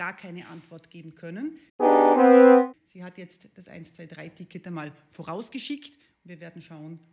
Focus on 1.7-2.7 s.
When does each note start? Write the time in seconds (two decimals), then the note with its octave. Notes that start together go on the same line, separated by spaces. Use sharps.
1.81 B3 D4 D#4 G4 G#4
2.16 B3 C4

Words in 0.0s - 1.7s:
gar keine Antwort geben können.